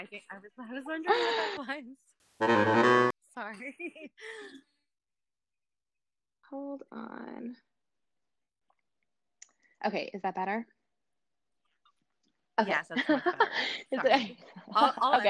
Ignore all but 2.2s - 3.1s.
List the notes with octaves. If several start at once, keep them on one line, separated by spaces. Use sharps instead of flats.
A2
A#2
G#2
A2
A#2
B2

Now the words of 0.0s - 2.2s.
I think I was I was wondering what that was.